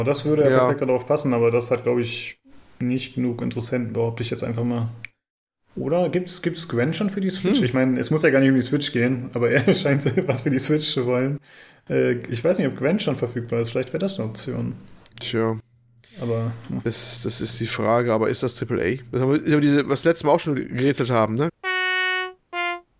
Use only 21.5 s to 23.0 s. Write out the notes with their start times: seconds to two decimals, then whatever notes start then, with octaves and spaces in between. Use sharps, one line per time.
21.65 F#4
22.53 F4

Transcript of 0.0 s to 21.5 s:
Das würde ja, ja perfekt darauf passen, aber das hat, glaube ich, nicht genug Interessenten, behaupte ich jetzt einfach mal. Oder gibt es Gwen schon für die Switch? Hm. Ich meine, es muss ja gar nicht um die Switch gehen, aber er scheint was für die Switch zu wollen. Äh, ich weiß nicht, ob Gwen schon verfügbar ist. Vielleicht wäre das eine Option. Tja. Aber das, das ist die Frage, aber ist das AAA? Das haben wir, diese, was letztes Mal auch schon gerätselt haben, ne?